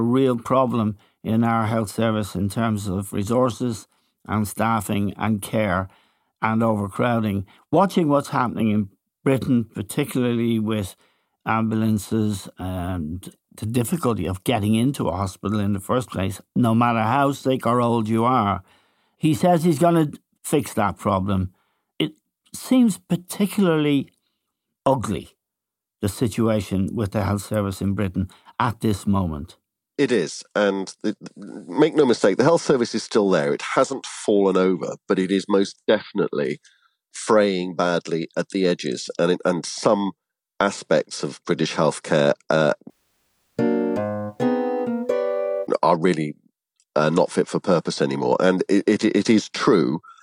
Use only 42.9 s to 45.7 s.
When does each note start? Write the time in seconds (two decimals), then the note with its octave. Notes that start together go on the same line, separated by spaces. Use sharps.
43.59 F#3 A#3 D4
43.96 G#2
44.40 B3 C4 D#4 G#4
44.86 A#3
45.09 G4 B4 C#5 D5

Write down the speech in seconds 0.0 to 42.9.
real problem in our health service in terms of resources and staffing and care, and overcrowding. Watching what's happening in Britain, particularly with ambulances and the difficulty of getting into a hospital in the first place, no matter how sick or old you are. He says he's going to fix that problem. It seems particularly ugly, the situation with the health service in Britain at this moment. It is. And make no mistake, the health service is still there. It hasn't fallen over, but it is most definitely fraying badly at the edges. And, it, and some aspects of British healthcare uh,